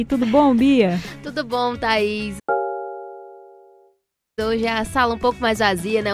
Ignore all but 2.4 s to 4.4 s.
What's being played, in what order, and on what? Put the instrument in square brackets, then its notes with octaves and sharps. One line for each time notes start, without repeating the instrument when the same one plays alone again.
[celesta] G4 A#4 C#5 F5 G#5 F6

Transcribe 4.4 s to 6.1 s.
Hoje a sala um pouco mais vazia, né?